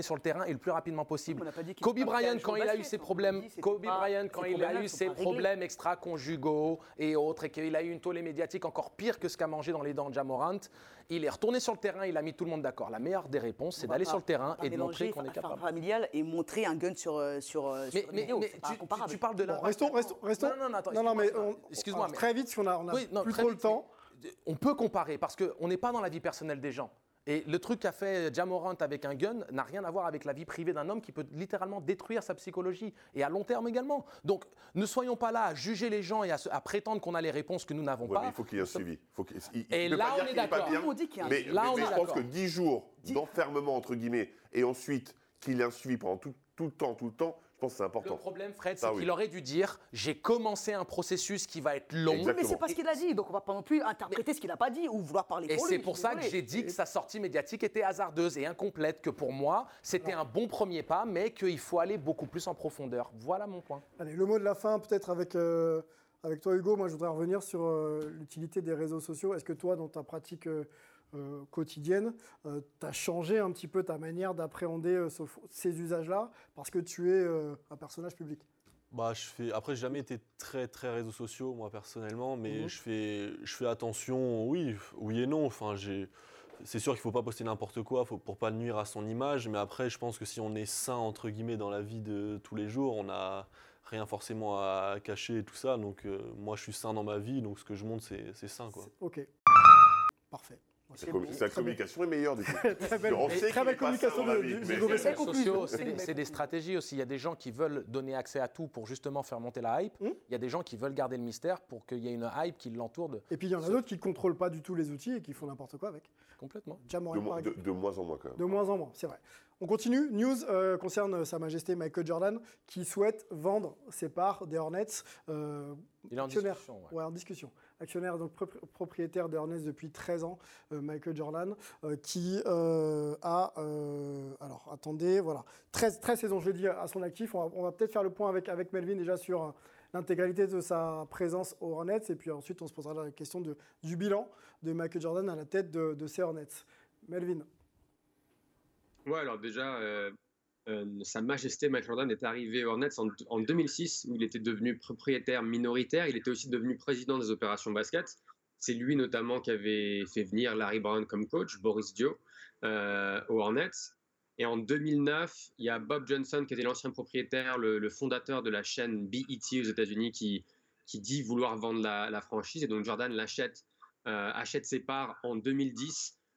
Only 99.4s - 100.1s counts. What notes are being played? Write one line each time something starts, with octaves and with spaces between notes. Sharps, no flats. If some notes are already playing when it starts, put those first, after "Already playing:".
D6
E6
D#6